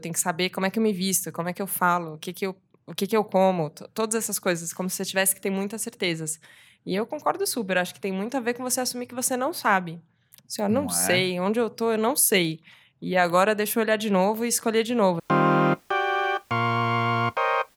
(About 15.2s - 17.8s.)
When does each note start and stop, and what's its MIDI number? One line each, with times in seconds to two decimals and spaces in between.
15.30 15.73 51
15.30 15.73 55
15.30 15.73 60
15.30 15.73 65
15.90 16.37 66
15.90 16.37 67
15.90 16.37 74
15.90 16.37 79
16.51 17.29 46
16.51 17.29 77
16.51 17.29 84
16.51 17.29 85
17.37 17.62 70
17.37 17.62 72
17.37 17.62 73
17.37 17.62 75
17.37 17.62 79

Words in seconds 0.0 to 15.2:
eu tenho que saber como é que eu me visto, como é que eu falo, o que que eu, o que que eu como, todas essas coisas, como se você tivesse que ter muitas certezas. E eu concordo super, acho que tem muito a ver com você assumir que você não sabe. Assim, ó, não, Não é? sei, onde eu tô, eu não sei. E agora deixa eu olhar de novo e escolher de novo,